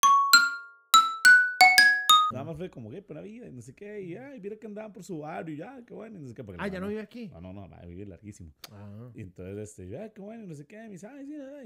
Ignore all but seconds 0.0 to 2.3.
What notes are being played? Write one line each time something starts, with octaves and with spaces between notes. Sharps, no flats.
C#6
F6
E6
F#6
F#5
G#6
D#6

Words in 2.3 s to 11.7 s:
Nada más fue como que por la vida y no sé qué. Y ay, mira que andaban por su barrio y ya, qué bueno. Y no sé qué. Ah, ya no vive aquí. No, no, no, va a vivir larguísimo. Ah. Y entonces, este, yo, ay, qué bueno, y no sé qué. Me dice, ay, sí, nada.